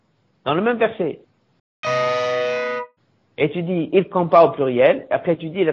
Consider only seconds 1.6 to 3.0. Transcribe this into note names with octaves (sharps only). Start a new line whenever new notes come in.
B4 D#5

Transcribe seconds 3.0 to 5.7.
et tu dis il compare au pluriel, après tu dis il